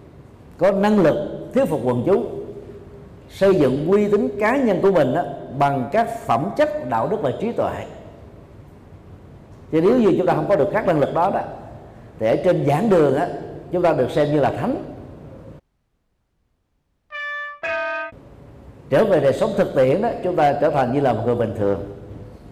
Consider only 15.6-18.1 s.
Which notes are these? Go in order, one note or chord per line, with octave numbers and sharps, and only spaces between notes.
D5
D#4 E5 G#6 D#7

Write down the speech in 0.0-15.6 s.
có năng lực thuyết phục quần chúng xây dựng uy tín cá nhân của mình đó, bằng các phẩm chất đạo đức và trí tuệ. Thì nếu như chúng ta không có được các năng lực đó đó thì ở trên giảng đường á chúng ta được xem như là thánh.